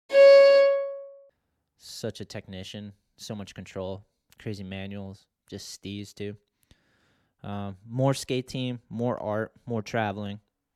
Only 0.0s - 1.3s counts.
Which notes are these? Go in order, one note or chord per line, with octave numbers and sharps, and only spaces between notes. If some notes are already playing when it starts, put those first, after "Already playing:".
C#5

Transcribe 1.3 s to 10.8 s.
such a technician so much control, crazy manuals, just stees too. Um, more skate team, more art, more traveling.